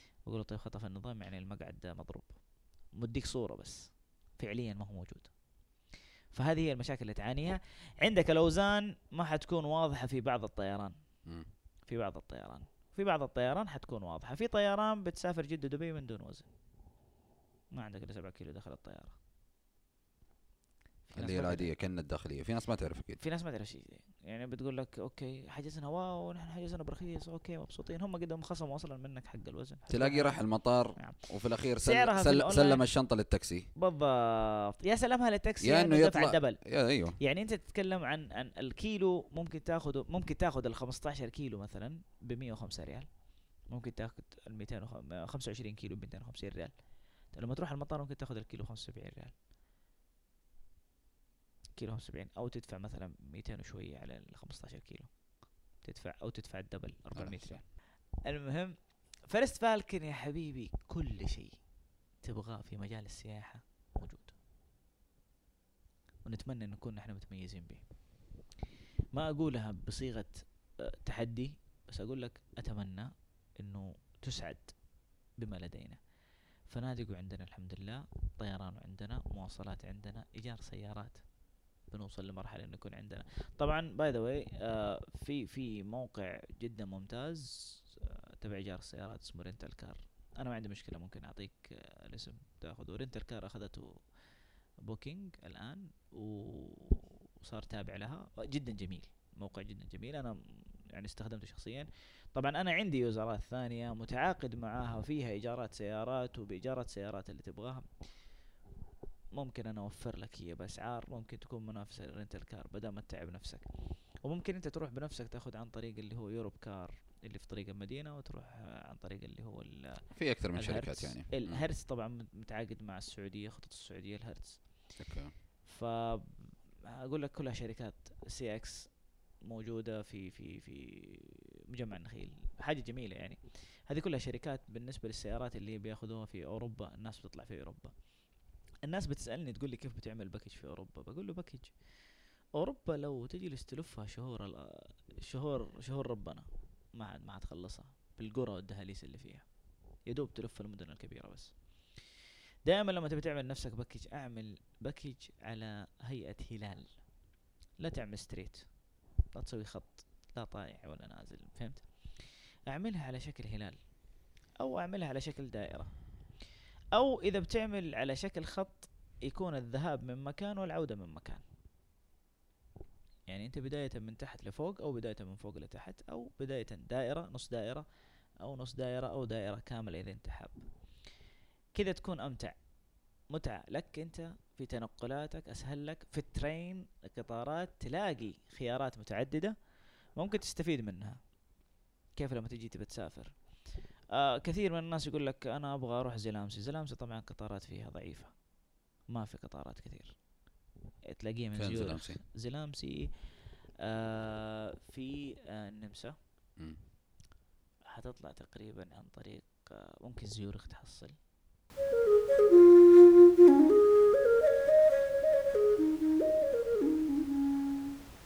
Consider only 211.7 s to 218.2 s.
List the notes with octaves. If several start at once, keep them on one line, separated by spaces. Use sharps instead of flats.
C#5
A#4
G#4
C#5
G#4
F4
F4
C#4
D#4
G#4
C#5
A#4
D#5
C#5
D#5
C#5
C#5
D#5
C#5
C#5
G#4
D#4
D#4
D#5
C#5
A#4
A#4
G#4
C#4
D#4
C#4
D#4
C#4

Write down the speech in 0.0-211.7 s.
بقول له طيب خطأ في النظام يعني المقعد مضروب. مديك صورة بس. فعليا ما هو موجود. فهذه هي المشاكل اللي تعانيها. عندك الأوزان ما حتكون واضحة في بعض الطيران. في بعض الطيران. في بعض الطيران حتكون واضحة. في طيران بتسافر جدة دبي من دون وزن. ما عندك إلا 7 كيلو داخل ناس اللي هي العادية كأنها الداخلية. في ناس ما تعرف أكيد. في ناس ما تعرف شيء يعني بتقول لك okay حجزنا wow نحن حجزنا برخيص okay مبسوطين. هم قدهم خصموا أصلا منك حق الوزن. تلاقيه راح المطار نعم. وفي الأخير سل سل سلم الشنطة للتاكسي. بالضبط. يا سلامها للتاكسي يا إنه يطلع- الدبل. يا أيوه. يعني أنت تتكلم عن عن الكيلو ممكن تاخذ ممكن تاخذ ال 15 كيلو مثلا ب 105 ريال. ممكن تاخذ ال 225 كيلو ب 250 ريال. لما تروح المطار ممكن تاخذ الكيلو 75 ريال. كيلو 75 أو تدفع مثلا 200 وشوية على ال 15 كيلو. تدفع أو تدفع الدبل 400 ريال. المهم First Falcon يا حبيبي كل شيء تبغاه في مجال السياحة موجود. ونتمنى إن نكون نحن متميزين به. ما أقولها بصيغة آه، تحدي بس أقول لك أتمنى إنه تسعد بما لدينا. فنادق عندنا الحمد لله طيران عندنا مواصلات عندنا إيجار سيارات. بنوصل لمرحلة إنه يكون عندنا. طبعا by the way في في موقع جدا ممتاز آه، تبع إيجار السيارات اسمه Rental Car أنا ما عندي مشكلة ممكن أعطيك آه، الاسم تأخذه. Rental Car أخذته Booking الآن وصار تابع لها. جدا جميل موقع جدا جميل. أنا يعني استخدمته شخصيا. طبعا أنا عندي يوزرات ثانية متعاقد معاها فيها إيجارات سيارات وبإيجارات سيارات اللي تبغاها. ممكن أنا أوفر لك هي باسعار ممكن تكون منافسة لل rental car بدل ما تتعب نفسك. وممكن أنت تروح بنفسك تاخذ عن طريق اللي هو يوروب كار اللي في طريق المدينة وتروح عن طريق اللي هو في أكثر من شركات. يعني. الهرتز طبعا مت- متعاقد مع السعودية خطوط السعودية الهرتز. أوكي. ف أقول لك كلها شركات CX موجودة في في في مجمع النخيل. حاجة جميلة يعني. هذه كلها شركات بالنسبة للسيارات اللي بياخذوها في أوروبا الناس بتطلع في أوروبا. الناس بتسألني تقول لي كيف بتعمل package في أوروبا؟ بقول له package. أوروبا لو تجلس تلفها شهور شهور شهور ربنا ما عاد ما حتخلصها بالقرى والدهاليز اللي فيها. يدوب تلف المدن الكبيرة بس. دائما لما تبي تعمل نفسك package أعمل package على هيئة هلال. لا تعمل straight. لا تسوي خط. لا طايح ولا نازل. فهمت؟ أعملها على شكل هلال. أو أعملها على شكل دائرة. أو إذا بتعمل على شكل خط يكون الذهاب من مكان والعودة من مكان. يعني أنت بداية من تحت لفوق أو بداية من فوق لتحت أو بداية دائرة نص دائرة أو نص دائرة أو دائرة كاملة إذا أنت حاب. كذا تكون أمتع. متعة لك أنت في تنقلاتك أسهل لك في الترين القطارات تلاقي خيارات متعددة ممكن تستفيد منها. كيف لما تجي تبى تسافر؟ آه كثير من الناس يقول لك أنا أبغى أروح زلامسي. زلامسي طبعا قطارات فيها ضعيفة. ما في قطارات كثير. تلاقيها من زيورخ زلامسي؟ زلامسي آه في آه النمسا. حتطلع تقريبا عن طريق آه، ممكن زيورخ تحصل.